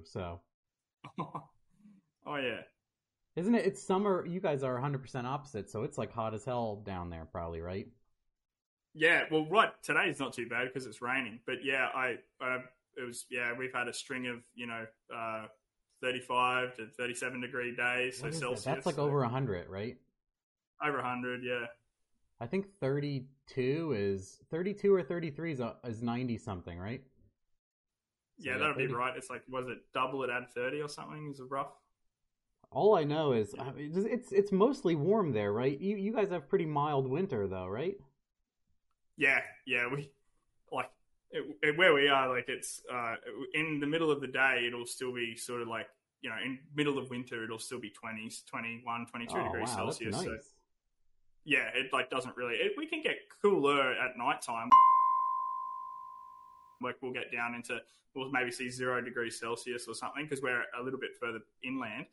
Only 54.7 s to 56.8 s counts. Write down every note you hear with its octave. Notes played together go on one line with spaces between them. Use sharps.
B5 C6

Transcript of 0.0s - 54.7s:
So. oh yeah, Isn't it? It's summer. You guys are 100% opposite, so it's like hot as hell down there, probably, right? yeah. Well, right today's not too bad because it's raining. But yeah, I uh, it was yeah. We've had a string of you know. Uh, 35 to 37 degree days, so What is that? That's like so over 100, right? over 100, yeah. I think 32 is 32 or 33 is, uh, is 90 something, right? So, Yeah, that'd be right. It's like, was it double it add 30 or something? Is it rough? All I know is uh, it's it's, it's mostly warm there, right? You you guys have pretty mild winter though, right? Yeah, yeah. We like it, it- where we are. Like it's uh, in the middle of the day. It'll still be sort of like you know, in middle of winter, it'll still be 20s, 21, 22 oh, degrees wow, that's Celsius. nice. So yeah, it like doesn't really. It, we can get cooler at night time.